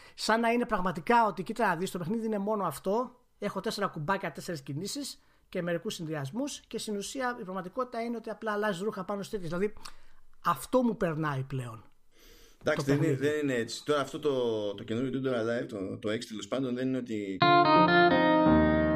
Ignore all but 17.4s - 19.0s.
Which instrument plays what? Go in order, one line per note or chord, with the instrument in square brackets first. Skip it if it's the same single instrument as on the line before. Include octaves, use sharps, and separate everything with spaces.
[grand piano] D3 [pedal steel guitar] F4
[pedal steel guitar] D#4
[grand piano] F3
[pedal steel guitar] F4
[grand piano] C4 [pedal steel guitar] D#4
[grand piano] D#2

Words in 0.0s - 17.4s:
σαν να είναι πραγματικά ότι κοίτα να δεις το παιχνίδι είναι μόνο αυτό. Έχω τέσσερα κουμπάκια, τέσσερις κινήσεις και μερικούς συνδυασμούς. Και στην ουσία η πραγματικότητα είναι ότι απλά αλλάζεις ρούχα πάνω στι Δηλαδή αυτό μου περνάει πλέον. Εντάξει, δεν είναι, δεν είναι έτσι. Τώρα αυτό το, το καινούριο Doodle Alive, το, το X τέλος πάντων, δεν είναι ότι